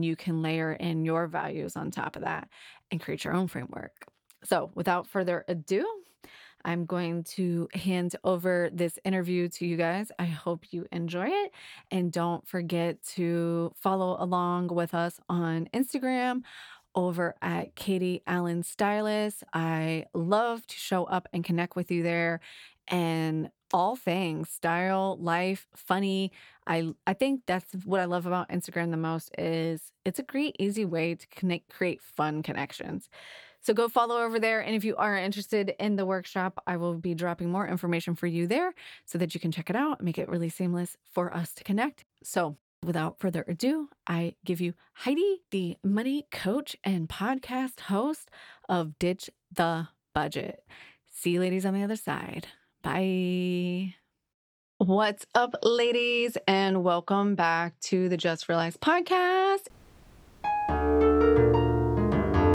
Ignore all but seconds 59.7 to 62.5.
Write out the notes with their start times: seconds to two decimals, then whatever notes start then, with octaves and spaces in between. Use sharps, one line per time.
60.44 G#5
60.68 D2
61.01 A4
61.21 A#4
61.36 A#2
61.54 A#5
61.97 G#3
62.12 G1
62.34 F2